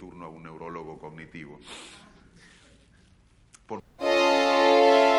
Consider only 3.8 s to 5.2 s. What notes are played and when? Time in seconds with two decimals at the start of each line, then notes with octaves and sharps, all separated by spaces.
4.03 C#4 F4 A4 D#5
4.86 E5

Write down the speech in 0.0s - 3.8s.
turno a un neurólogo cognitivo. Por